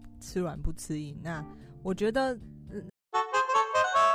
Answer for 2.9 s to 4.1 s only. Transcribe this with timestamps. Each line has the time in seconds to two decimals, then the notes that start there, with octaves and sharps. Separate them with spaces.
3.14 F#4 A4
3.33 G#4 C5
3.49 C5
3.54 A4 C#5
3.74 C5 D#5
3.84 F#5
3.94 C#5 E5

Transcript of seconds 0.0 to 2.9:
吃软不吃硬。那我觉得，